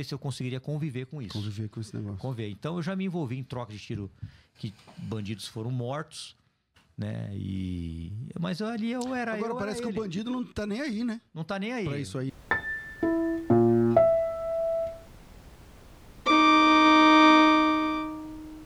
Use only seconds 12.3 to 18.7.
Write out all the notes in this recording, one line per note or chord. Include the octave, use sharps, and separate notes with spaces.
A6
E4
A#2
E5
D#4 D6